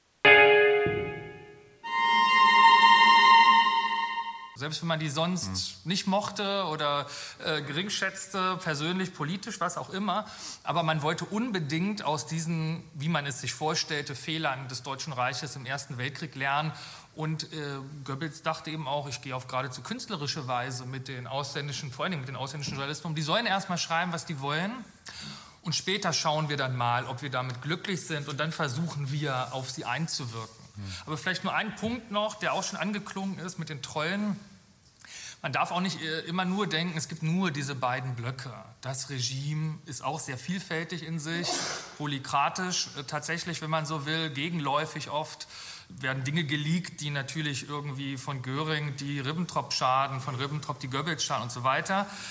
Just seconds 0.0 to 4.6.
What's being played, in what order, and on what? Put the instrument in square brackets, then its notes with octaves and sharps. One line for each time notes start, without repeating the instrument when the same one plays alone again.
[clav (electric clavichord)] G#4 D5 F5 F#5 G#5
[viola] A#5 C6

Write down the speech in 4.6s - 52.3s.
Selbst wenn man die sonst mhm. nicht mochte oder äh, gering schätzte, persönlich, politisch, was auch immer. Aber man wollte unbedingt aus diesen, wie man es sich vorstellte, Fehlern des Deutschen Reiches im Ersten Weltkrieg lernen und äh, Goebbels dachte eben auch, ich gehe auf geradezu künstlerische Weise mit den ausländischen, vor allem mit den ausländischen Journalisten um. Die sollen erstmal schreiben, was die wollen. Und später schauen wir dann mal, ob wir damit glücklich sind und dann versuchen wir, auf sie einzuwirken. Mhm. Aber vielleicht nur ein Punkt noch, der auch schon angeklungen ist mit den Trollen. Man darf auch nicht äh, immer nur denken, es gibt nur diese beiden Blöcke. Das Regime ist auch sehr vielfältig in sich, polykratisch äh, tatsächlich, wenn man so will, gegenläufig oft werden Dinge geleakt, die natürlich irgendwie von Göring die Ribbentrop schaden, von Ribbentrop die Goebbels schaden und so weiter.